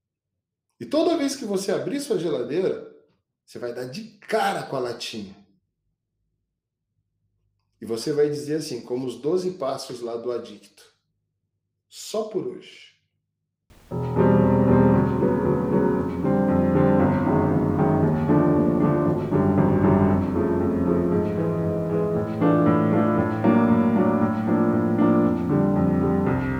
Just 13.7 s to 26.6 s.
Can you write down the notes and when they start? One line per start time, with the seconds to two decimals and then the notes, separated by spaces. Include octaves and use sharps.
13.91 E1
14.16 E2 B2 G3 C4
14.42 E1
14.68 E2 B2 G3 C4
14.94 D2
15.20 C#3 F#3 B3
15.45 D2
15.71 C#3 F#3 B3
15.97 F2
16.23 D3 G3 C4
16.48 F2
16.74 D3 G3 C4
17.00 G1
17.26 F#2 D#3 G#3
17.51 G1
17.77 F#2 D#3 G#3
18.03 D#2
18.28 D3 F3 A3 D4
18.54 D#2
18.80 D3 F3 A3 D4
19.06 G#1
19.32 F#2 D3 G3
19.58 G#1
19.83 F#2 D3 G3
20.09 F2
20.34 C#3 F3 A3
20.60 F2
20.86 C#3 F3 A3
21.11 G#2
21.37 E3 G#3
21.64 G#2
21.90 E3 G#3
22.15 A2
22.41 E3 A3 D4 F4
22.66 A2
22.92 E3 A3 D4 F4
23.18 A2
23.44 F#3 A#3 D4
23.70 A2
23.96 F#3 A#3 D4
24.21 A2
24.47 F3 A#3 D4
24.72 A2
24.98 F3 A#3 D4
25.24 F2
25.49 D3 G3
25.76 F2
26.01 D3 G3
26.27 C2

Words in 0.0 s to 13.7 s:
E toda vez que você abrir sua geladeira, você vai dar de cara com a latinha. E você vai dizer assim, como os 12 passos lá do adicto: só por hoje